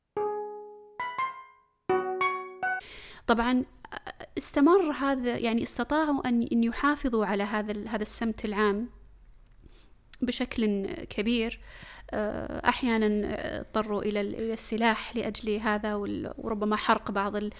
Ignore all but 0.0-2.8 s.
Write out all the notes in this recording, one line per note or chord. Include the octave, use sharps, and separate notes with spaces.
G#4
B5
C6
F#4
C#6
F#5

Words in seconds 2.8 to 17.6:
طبعا استمر هذا يعني استطاعوا ان يحافظوا على هذا هذا السمت العام بشكل كبير أحيانا اضطروا إلى السلاح لأجل هذا وربما حرق بعض